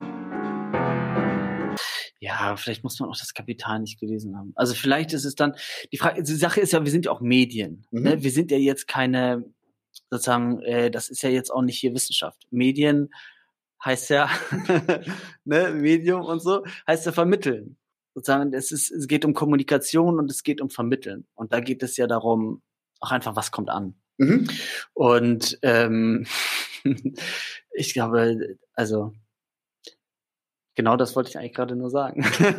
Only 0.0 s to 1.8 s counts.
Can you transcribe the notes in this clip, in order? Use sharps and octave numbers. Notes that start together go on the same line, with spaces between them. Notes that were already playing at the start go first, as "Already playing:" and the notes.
Already playing: D3 F#3 A#3 C#4
D#3 G#3 C#4 F#4
E2 C3 F3 G#3 B3
G2 D#3 G3 B3
D#3 G#3 C#4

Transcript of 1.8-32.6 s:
Ja, vielleicht muss man auch das Kapital nicht gelesen haben. Also vielleicht ist es dann, die Frage, die Sache ist ja, wir sind ja auch Medien. Mhm. Ne? Wir sind ja jetzt keine, sozusagen, äh, das ist ja jetzt auch nicht hier Wissenschaft. Medien heißt ja, ne, Medium und so, heißt ja vermitteln. Sozusagen, es ist, es geht um Kommunikation und es geht um Vermitteln. Und da geht es ja darum, auch einfach, was kommt an. Mhm. Und ähm, ich glaube, also genau das wollte ich eigentlich gerade nur sagen.